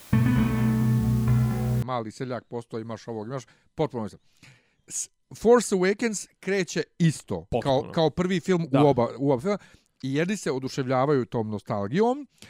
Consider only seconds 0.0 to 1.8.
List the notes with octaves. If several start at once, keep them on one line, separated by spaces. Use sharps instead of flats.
B2 A3
B3
B1 A3
B1
B2
B2
B1
B1